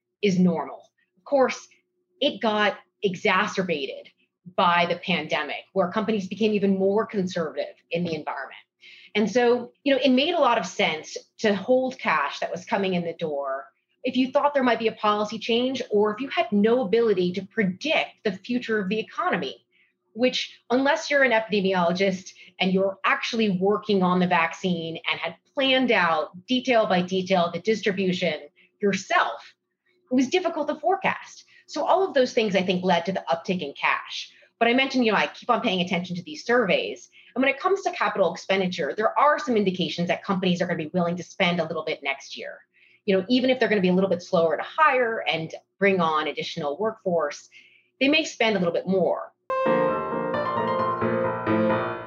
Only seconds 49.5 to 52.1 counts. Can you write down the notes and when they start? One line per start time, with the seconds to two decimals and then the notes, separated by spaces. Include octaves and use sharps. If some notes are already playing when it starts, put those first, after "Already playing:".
Already playing: C5
49.66 D3 F3 A#3
49.88 D#2
50.11 D3 F3 A#3
50.33 A#1 D5
50.45 C6
50.56 A#2 F3 A3 A#5
50.67 C6
50.79 A#1 C6
51.01 A#2 F3 A3
51.24 A#1
51.47 A2 F3 A3
51.70 A#1